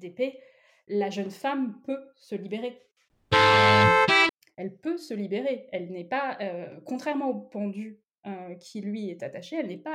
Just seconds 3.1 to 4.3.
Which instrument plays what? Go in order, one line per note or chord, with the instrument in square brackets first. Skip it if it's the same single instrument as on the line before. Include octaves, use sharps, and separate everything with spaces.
[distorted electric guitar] G#2 [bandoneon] A4 C5
[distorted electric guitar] E4 [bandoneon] G4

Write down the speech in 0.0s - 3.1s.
d'épée, la jeune femme peut se libérer.